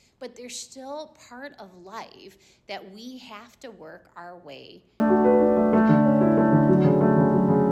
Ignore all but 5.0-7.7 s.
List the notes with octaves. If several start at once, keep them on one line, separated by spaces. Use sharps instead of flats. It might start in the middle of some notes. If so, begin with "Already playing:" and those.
Already playing: A3 D4
F#4
B4
D4
A3
A3
D3
C#4
E4
A3
D3
F#3
C#3
A3
C#3
F#3
C#3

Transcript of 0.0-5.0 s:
but they're still part of life that we have to work our way